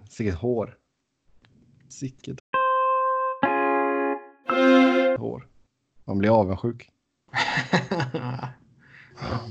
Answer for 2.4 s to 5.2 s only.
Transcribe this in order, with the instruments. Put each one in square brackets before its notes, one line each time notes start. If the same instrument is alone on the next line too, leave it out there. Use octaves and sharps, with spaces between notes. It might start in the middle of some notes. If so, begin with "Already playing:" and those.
[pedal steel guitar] C5
C#4 F4 G#4
[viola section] C4 F4 C5 [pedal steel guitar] E6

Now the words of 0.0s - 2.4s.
sicket hår. Sicket